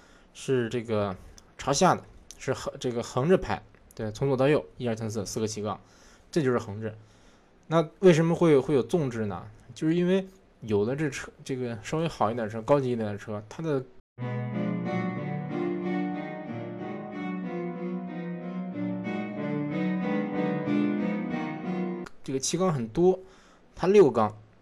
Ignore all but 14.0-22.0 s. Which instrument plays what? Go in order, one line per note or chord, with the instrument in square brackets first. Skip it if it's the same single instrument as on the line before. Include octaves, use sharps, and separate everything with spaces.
[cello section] B2 G#3 B3
F3 G#3 D4
A#2 F#3 D4 F#4
D3 F#3 B3
D#3 F#3 A#3 D4 F4
F#3 D4 F#4
D#3 G#3 D#4
A#2 F#3 A#3 D4
D#3 G#3 D#4 F#4
F#3 D4 F#4
F3 B3 F4
F#3 B3 F4
F3 B3 D#4
F#3 A#3 F4
A#2 F#3 D4
A#2 G#3 D#4 F#4
D3 F#3 D4
F#3 B3 D#4
D#3 G#3 B3 D4
D3 F#3 B3 D#4
B2 G#3 D4 F4
F3 B3 D#4
D#3 A#3 D#4 F#4
F#3 B3 F4